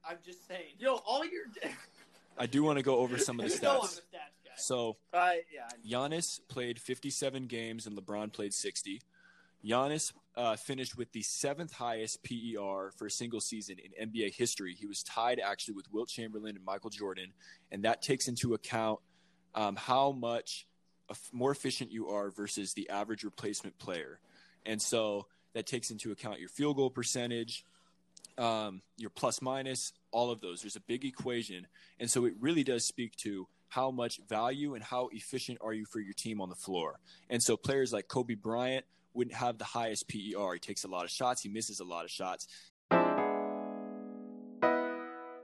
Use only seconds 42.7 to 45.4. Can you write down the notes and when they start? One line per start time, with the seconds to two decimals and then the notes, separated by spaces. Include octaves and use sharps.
42.91 F3 G#3 C4 D4 E4 E5
43.18 B3 G#4
44.62 B3 E4 B4 D#5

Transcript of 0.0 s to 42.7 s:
I'm just saying. Yo, all your. I do want to go over some of the stats. the stats. So I yeah. Giannis played 57 games and LeBron played 60. Giannis uh, finished with the seventh highest PER for a single season in NBA history. He was tied actually with Wilt Chamberlain and Michael Jordan, and that takes into account um, how much more efficient you are versus the average replacement player. And so that takes into account your field goal percentage, um, your plus minus, all of those. There's a big equation. And so it really does speak to how much value and how efficient are you for your team on the floor. And so players like Kobe Bryant wouldn't have the highest PER. He takes a lot of shots, he misses a lot of shots.